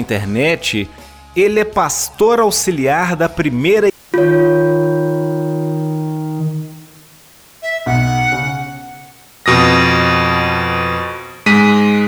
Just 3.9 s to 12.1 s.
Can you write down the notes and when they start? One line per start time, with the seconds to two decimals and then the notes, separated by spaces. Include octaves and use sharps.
4.14 D#3 F4 C#5
7.62 E5
7.86 B1 B2 F#5
8.32 C#3
9.46 F2 B2 D#6 A#6
11.46 G#2 G#3 B6 D#7